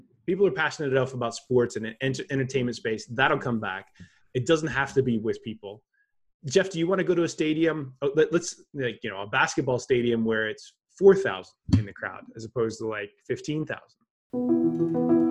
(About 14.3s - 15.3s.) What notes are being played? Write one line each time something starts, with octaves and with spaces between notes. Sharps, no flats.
B3
E4
E3
E3
B3
E4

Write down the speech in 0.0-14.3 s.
People are passionate enough about sports and ent- entertainment space that'll come back. It doesn't have to be with people. Jeff do you want to go to a stadium? Oh, let, us like you know a basketball stadium where it's 4000 in the crowd as opposed to like 15000